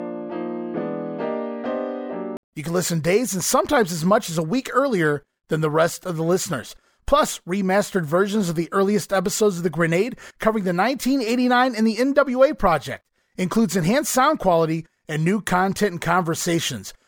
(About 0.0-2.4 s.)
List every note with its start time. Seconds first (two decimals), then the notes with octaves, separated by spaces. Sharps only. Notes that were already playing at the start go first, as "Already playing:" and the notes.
Already playing: F3 A#3 D4
0.30 F3 A#3 D#4
0.74 E3 G#3 B3 D4
1.19 A#3 D4 G4 A#4 D#5
1.64 B3 D4 G4 C5 D#5
2.09 F#3 A#3 D4 G4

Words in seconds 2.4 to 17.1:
You can listen days and sometimes as much as a week earlier than the rest of the listeners. Plus, remastered versions of the earliest episodes of The Grenade covering the 1989 and the NWA project includes enhanced sound quality and new content and conversations.